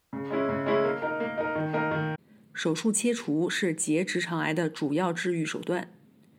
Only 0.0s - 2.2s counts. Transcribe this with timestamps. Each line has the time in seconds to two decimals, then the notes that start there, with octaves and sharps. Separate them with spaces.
0.13 C#3
0.30 G#3 C#4 E4
0.49 C#3
0.66 G#3 C#4 E4
0.84 A#3
1.02 D#4 A#4
1.20 A#3
1.38 D#4 A#4
1.55 D#3
1.73 A#3 D#4 A#4
1.91 D#3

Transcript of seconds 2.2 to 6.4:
手术切除是结直肠癌的主要治愈手段。